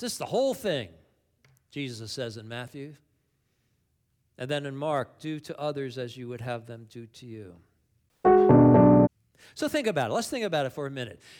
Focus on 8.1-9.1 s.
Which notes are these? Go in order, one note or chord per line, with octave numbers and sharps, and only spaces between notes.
G#3 F#4
B2 D4
B1 D4